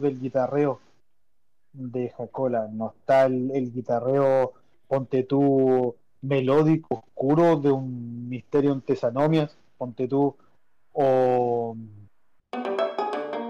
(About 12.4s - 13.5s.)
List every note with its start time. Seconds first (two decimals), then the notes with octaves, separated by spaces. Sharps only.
12.53 B3
12.65 G3
12.79 E5
12.98 G#4
13.13 D3
13.33 A#3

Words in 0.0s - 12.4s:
del guitarreo de Jacola. No está el, guitarreo, ponte tú, melódico, oscuro de un misterio en Tesanomias, ponte tú, o,